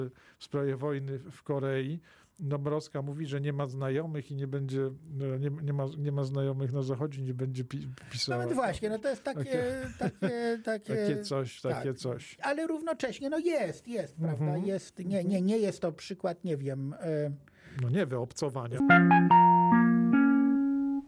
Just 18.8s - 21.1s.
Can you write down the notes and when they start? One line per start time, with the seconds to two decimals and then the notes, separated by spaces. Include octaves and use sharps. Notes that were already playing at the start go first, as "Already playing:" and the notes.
Already playing: C#4
18.89 F3 F5
19.11 G#5
19.30 F3 A#5
19.72 A#3
20.13 C#4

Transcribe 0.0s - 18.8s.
w sprawie wojny w Korei. Dąbrowska mówi, że nie ma znajomych i nie będzie, nie, nie, ma, nie ma znajomych na zachodzie, nie będzie pi pisała. Nawet właśnie, no to jest takie... Takie, takie, takie coś, tak. takie coś. Ale równocześnie, no jest, jest, prawda, mhm. jest, nie, nie, nie jest to przykład, nie wiem... Y no nie wyobcowania.